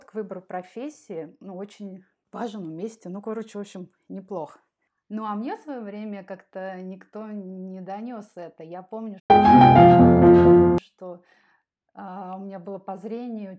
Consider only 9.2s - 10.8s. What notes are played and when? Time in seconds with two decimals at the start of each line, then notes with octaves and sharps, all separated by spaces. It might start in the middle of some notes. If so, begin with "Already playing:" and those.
9.30 G#3 G5
9.45 G#5
9.53 C3
9.61 G5
9.76 F3 F5
9.99 F2
10.22 F3
10.45 F3